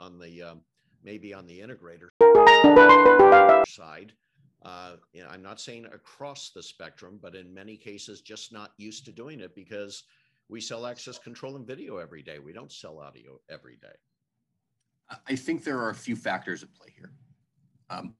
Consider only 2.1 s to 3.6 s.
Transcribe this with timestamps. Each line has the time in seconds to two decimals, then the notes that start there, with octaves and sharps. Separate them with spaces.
2.21 A#4
2.35 G#4
2.47 A#5
2.64 D4
2.76 B4
2.89 C6
3.06 B4
3.19 G4
3.32 F5
3.49 E5